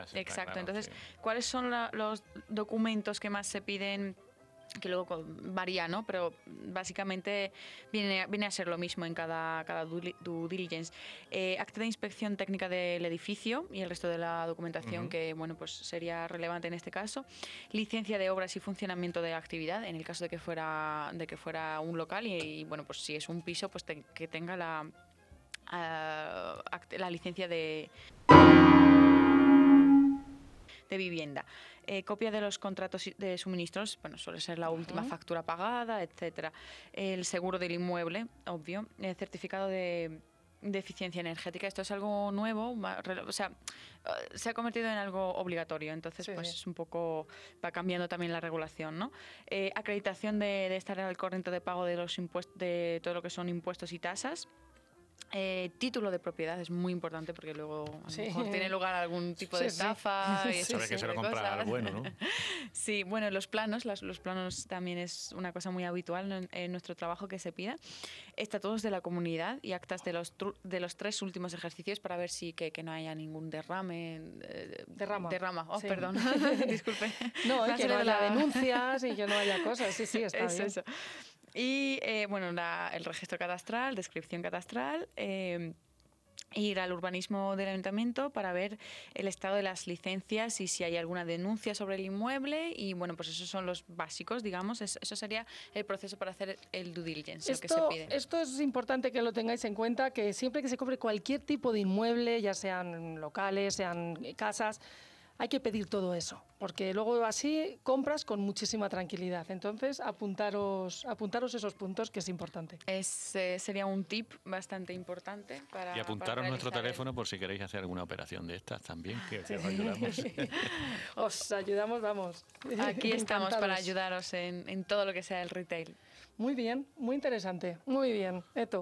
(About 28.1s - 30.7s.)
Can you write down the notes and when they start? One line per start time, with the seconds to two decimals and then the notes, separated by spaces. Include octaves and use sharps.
28.29 F2 D#3 C#4 B5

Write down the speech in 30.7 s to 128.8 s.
de vivienda. Eh, copia de los contratos de suministros, bueno, suele ser la última factura pagada, etcétera. El seguro del inmueble, obvio. El certificado de de eficiencia energética. Esto es algo nuevo, o sea, eh, se ha convertido en algo obligatorio, entonces pues es un poco, va cambiando también la regulación, ¿no? Eh, acreditación de, de, estar al corriente de pago de los impuestos, de todo lo que son impuestos y tasas. Eh, título de propiedad es muy importante porque luego a lo mejor tiene lugar algún tipo de estafa. Sí. Y Sabe que se lo compra bueno, ¿no? sí, bueno, los planos, los planos también es una cosa muy habitual en, nuestro trabajo que se pida. Estatutos de la comunidad y actas de los, de los tres últimos ejercicios para ver si que, que no haya ningún derrame. Eh, derrama. Derrama, oh, perdón, disculpe. No, es que no haya denuncias y que no haya cosas, sí, sí, está bien. Eso. Y eh, bueno, el registro catastral, descripción catastral. Eh, ir al urbanismo del ayuntamiento para ver el estado de las licencias y si hay alguna denuncia sobre el inmueble y bueno pues esos son los básicos digamos eso sería el proceso para hacer el due diligence esto, que se pide. esto es importante que lo tengáis en cuenta que siempre que se compre cualquier tipo de inmueble ya sean locales sean casas hay que pedir todo eso, porque luego así compras con muchísima tranquilidad. Entonces, apuntaros, apuntaros esos puntos, que es importante. Es, eh, sería un tip bastante importante para. Y apuntaros nuestro teléfono por si queréis hacer alguna operación de estas también, que, os ayudamos. os ayudamos, vamos. Aquí estamos para ayudaros en, en todo lo que sea el retail. Muy bien, muy interesante. Muy bien, Eto.